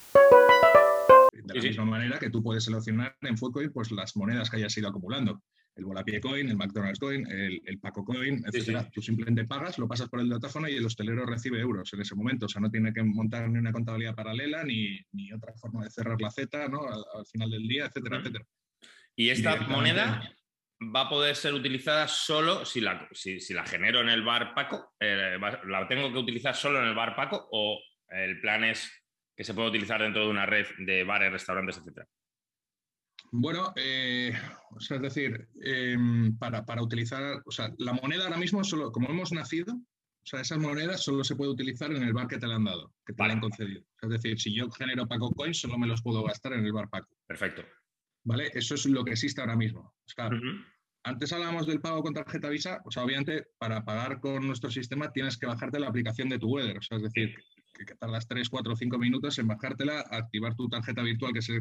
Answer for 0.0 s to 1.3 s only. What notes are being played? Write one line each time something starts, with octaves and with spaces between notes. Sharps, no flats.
C#5
B4
B5
E5
D5
C5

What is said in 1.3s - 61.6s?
De la misma manera que tú puedes seleccionar en Foodcoin pues, las monedas que hayas ido acumulando. El Volapie Coin, el McDonald's Coin, el, Paco Coin, etc. Tú simplemente pagas, lo pasas por el datáfono y el hostelero recibe euros en ese momento. O sea, no tiene que montar ni una contabilidad paralela ni, ni otra forma de cerrar la Z ¿no? al, final del día, etcétera, etcétera. Y esta moneda va a poder ser utilizada solo si la, si, la genero en el bar Paco, eh, la tengo que utilizar solo en el bar Paco o el plan es que se puede utilizar dentro de una red de bares, restaurantes, etcétera? Bueno, eh, es decir, em, para, utilizar, o sea, la moneda ahora mismo, solo, como hemos nacido, o sea, esas monedas solo se puede utilizar en el bar que te la han dado, que te la han concedido. Es decir, si yo genero Paco Coins, solo me los puedo gastar en el bar Paco. Perfecto. ¿Vale? Eso es lo que existe ahora mismo. Antes hablábamos del pago con tarjeta Visa, o sea, obviamente para pagar con nuestro sistema tienes que bajarte la aplicación de tu Weather, o sea, es decir, que tardas 3, 4 o 5 minutos en bajártela, activar tu tarjeta virtual que se